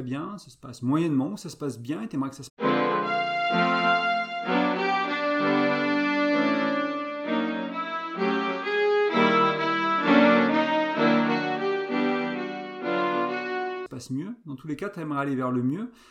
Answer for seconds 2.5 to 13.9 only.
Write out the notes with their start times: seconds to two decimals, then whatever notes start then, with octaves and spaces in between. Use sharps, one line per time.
2.58 D3 F3 G#3 C4 B4
3.05 F5
3.52 F3 A3 C4
4.45 F#3 B3 D4
4.76 G4
5.07 D4
5.38 D3 G3 B3
6.31 E3 A3 C#4
7.24 F#3 A#3 C#4 D#4
7.71 E4
8.17 F#3 A3 C#4 G4
8.64 G#4
9.10 D#3 G3 A#3 E4
9.57 E4
10.03 D3 F#3 A#3 C#4 D4
10.50 D#4
10.96 D#3 F#3 A#3 D4 E4
11.27 F#4
11.58 G4
11.89 E3 G3 B3 D4 G4
12.36 F#4
12.82 D3 F#3 B3 D4 F4
13.28 F#4